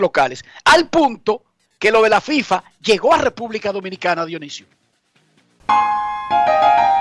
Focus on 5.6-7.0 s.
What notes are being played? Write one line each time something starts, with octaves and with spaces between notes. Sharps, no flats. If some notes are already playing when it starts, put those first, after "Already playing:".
G#5 C6
F5 G#5
D#5 G5
F5 G#5
G5 A#5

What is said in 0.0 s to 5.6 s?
locales. Al punto que lo de la FIFA llegó a República Dominicana, Dionisio.